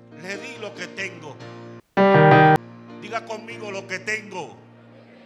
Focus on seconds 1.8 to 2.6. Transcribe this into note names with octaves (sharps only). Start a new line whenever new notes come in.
G3
D#3
D#3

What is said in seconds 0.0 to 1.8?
le di lo que tengo.